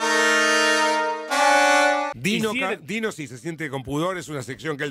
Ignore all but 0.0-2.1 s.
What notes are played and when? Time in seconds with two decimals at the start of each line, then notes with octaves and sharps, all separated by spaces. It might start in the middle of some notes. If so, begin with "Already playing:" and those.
0.01 A3 D#4 A#4
1.31 C#4 D4 F#5